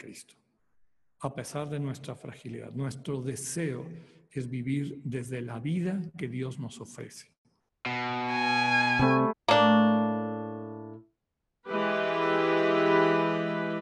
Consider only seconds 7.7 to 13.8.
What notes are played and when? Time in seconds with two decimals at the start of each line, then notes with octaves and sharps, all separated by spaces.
7.86 B2
8.32 G#5
8.99 C3 G3 A3 C4
9.48 A2 A3 A#3 D4
11.68 E3 G#3 G4 B4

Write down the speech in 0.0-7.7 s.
Cristo, a pesar de nuestra fragilidad. Nuestro deseo es vivir desde la vida que Dios nos ofrece.